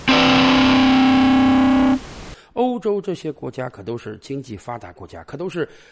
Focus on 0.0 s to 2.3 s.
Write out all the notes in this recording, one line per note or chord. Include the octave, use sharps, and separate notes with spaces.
C4 D4 B4 D5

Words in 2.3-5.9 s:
欧洲这些国家家可都是经济发达国家，可都是。